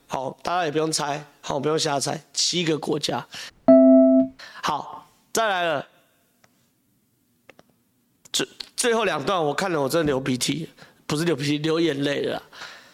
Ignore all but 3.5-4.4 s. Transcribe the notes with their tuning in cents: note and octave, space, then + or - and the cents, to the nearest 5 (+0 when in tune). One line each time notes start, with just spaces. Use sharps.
C4 +0 E5 +0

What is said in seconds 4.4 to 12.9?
好，再来了，最最后两段我看了，我真的流鼻涕，不是流鼻涕，流眼泪了。